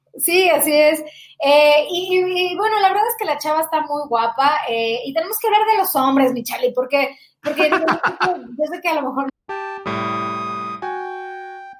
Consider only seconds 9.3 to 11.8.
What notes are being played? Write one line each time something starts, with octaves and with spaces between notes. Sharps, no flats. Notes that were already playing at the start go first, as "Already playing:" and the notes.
G4 G5 A5
C2 A2 G3 D#6
F#4 G5 G#5